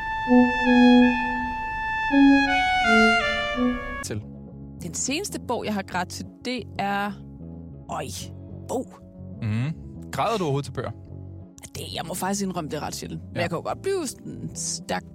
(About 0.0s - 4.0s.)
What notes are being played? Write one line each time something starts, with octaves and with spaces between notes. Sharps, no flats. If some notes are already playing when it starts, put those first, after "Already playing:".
Already playing: A5
B3
B3 G#5
A5
C#4 G#5
F#5
A3 F5
D5
B3 C#5